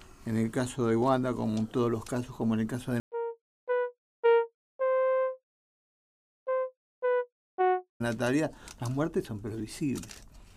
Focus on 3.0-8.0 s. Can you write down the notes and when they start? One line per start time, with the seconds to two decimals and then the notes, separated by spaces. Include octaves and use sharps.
3.13 A#4
3.69 B4
4.24 A#4
4.80 C5
6.47 C5
7.03 B4
7.59 F#4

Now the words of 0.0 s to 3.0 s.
en el caso de Wanda como en todos los casos, como en el caso de